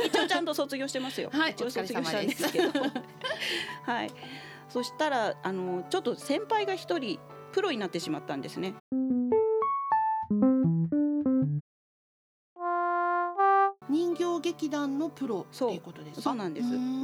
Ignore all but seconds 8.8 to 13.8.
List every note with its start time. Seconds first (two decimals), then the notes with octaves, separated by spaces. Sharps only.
8.92 C4
9.10 B3
9.32 A4
9.62 C#6
9.92 A5
10.31 G#3
10.42 C4
10.64 E3
10.92 D4
11.26 C4
11.42 D3
12.59 F4
13.38 G4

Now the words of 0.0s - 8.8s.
応ちゃんと卒業してますよ、 はい、一応卒業したんですけど。はいそしたらあのちょっと先輩が一人プロになってしまったんですね。